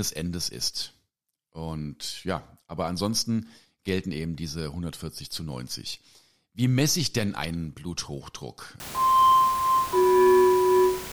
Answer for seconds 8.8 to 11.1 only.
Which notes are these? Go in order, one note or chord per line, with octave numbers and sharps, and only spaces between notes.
C6
F#4 B5